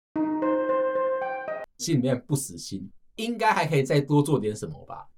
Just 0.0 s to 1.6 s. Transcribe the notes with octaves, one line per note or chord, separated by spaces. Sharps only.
D#4
C5
C5
C5
G5
D#5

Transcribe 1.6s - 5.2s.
心里面不死心，应该还可以再多做点什么吧？